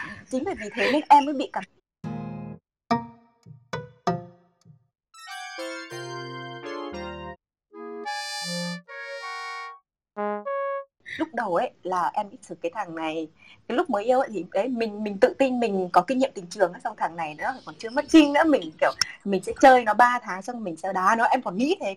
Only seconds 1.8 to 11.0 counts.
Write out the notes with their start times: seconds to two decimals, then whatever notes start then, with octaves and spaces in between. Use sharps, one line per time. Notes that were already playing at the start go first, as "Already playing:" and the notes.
2.04 D#2 A#2 G#3 C5 G#5
2.91 A#3
3.73 B4
4.07 F3
5.14 E6 A#6
5.27 F#5 G5 D6 G6 G#6
5.58 E4 C5 C#6 F6 A6 C#7
5.90 C3 F4 A#4 C6 G6
6.62 D4 F4 G#4 A4 C#5 C6
6.91 D#2 G3 F4 C5 A#5
7.73 A#3 E4 G#4
8.06 D5 G#5
8.44 F3
8.89 A#4 C#5
9.23 F#5 G5 C#6
10.17 G#3
10.46 C#5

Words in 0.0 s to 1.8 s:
chính vì thế nên em mới bị cảm